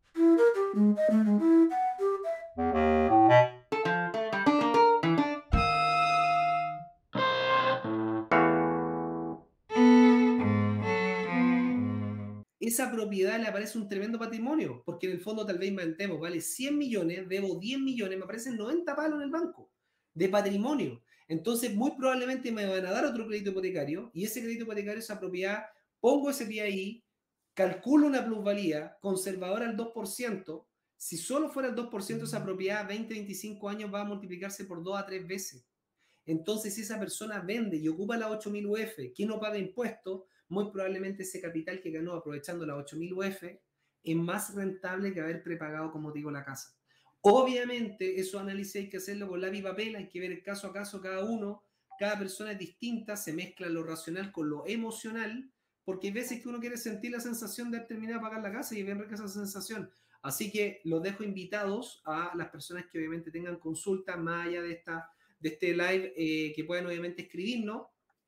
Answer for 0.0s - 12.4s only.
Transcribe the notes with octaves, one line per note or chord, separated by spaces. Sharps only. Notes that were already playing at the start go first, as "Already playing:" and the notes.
E4
A#4
G4
G#3
D#5
A3
G#3
E4
F#5
G4
E5
E2
D#2
A2
B2
A4
F3
A3
G3
D4
A#3
A#4
E3
D4
D#3 F5 D#6 E6
B1 C5
A2
E2 E3 A3 F#4 C#5 F5
B3 A4
G#2
F#3 A4
F3 B3
G#2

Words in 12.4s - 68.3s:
esa propiedad le aparece un tremendo patrimonio, porque en el fondo tal vez inventemos, vale 100 millones, debo 10 millones, me aparecen 90 palos en el banco de patrimonio. Entonces, muy probablemente me van a dar otro crédito hipotecario y ese crédito hipotecario, esa propiedad, pongo ese pie ahí, calculo una plusvalía conservadora al 2%, si solo fuera el 2% esa propiedad, 20, 25 años va a multiplicarse por 2 a 3 veces. Entonces, si esa persona vende y ocupa la 8000 UF, que no paga impuestos, muy probablemente ese capital que ganó aprovechando la 8000 UF es más rentable que haber prepagado, como digo, la casa. Obviamente, eso análisis hay que hacerlo con la viva papel, hay que ver el caso a caso cada uno. Cada persona es distinta, se mezcla lo racional con lo emocional, porque hay veces que uno quiere sentir la sensación de terminar de pagar la casa y bien rica esa sensación. Así que los dejo invitados a las personas que obviamente tengan consultas más allá de, esta, de este live, eh, que puedan obviamente escribirnos